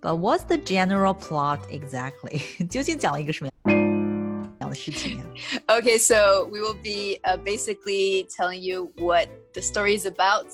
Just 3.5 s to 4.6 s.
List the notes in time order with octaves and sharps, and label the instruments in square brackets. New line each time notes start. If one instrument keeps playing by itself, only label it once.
[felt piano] G#2 F3 D#4 D5 C7 D#7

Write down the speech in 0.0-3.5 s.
But what's the general plot exactly?